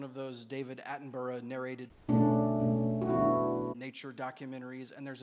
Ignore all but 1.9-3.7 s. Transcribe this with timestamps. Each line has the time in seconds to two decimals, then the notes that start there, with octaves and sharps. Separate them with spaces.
2.09 B2 A3 C#4 D4
2.60 B2 A3 C#4
3.02 F#4
3.10 E3 B3 D4 E4